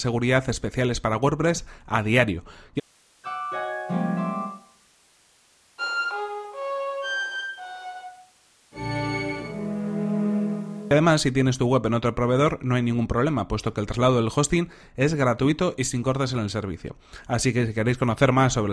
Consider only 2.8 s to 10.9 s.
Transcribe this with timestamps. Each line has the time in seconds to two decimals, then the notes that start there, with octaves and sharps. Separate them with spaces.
3.24 F#5 D6 E6 G6
3.51 F#4 C#5 D#5 F#5 G#5
3.89 F3 G3 G#3 A#3 C#4 G4
4.17 E5 C6 D6
5.80 F6
6.14 G#4
6.55 C#5
7.04 G6
7.60 F#5
8.74 A#1 D3 D4 G4 D5 C#7
9.45 E3 G3 G#3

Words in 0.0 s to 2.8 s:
seguridad especiales para WordPress a diario. Y